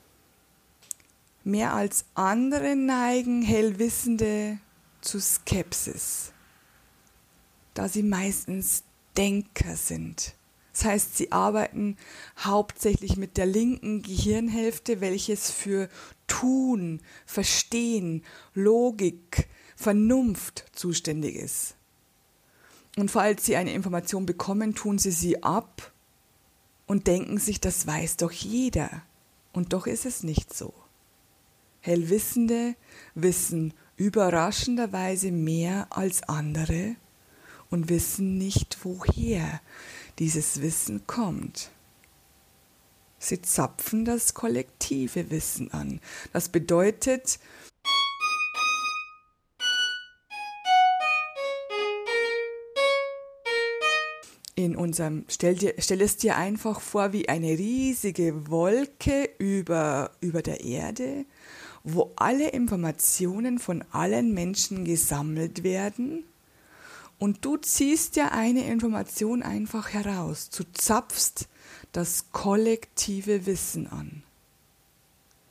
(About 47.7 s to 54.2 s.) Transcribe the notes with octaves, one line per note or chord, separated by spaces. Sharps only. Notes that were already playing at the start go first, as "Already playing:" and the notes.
C#6
D#6
D#6
F#6
G#5
F#5
D#5
C#5
G#4
A#4
C#5
A#4
D#5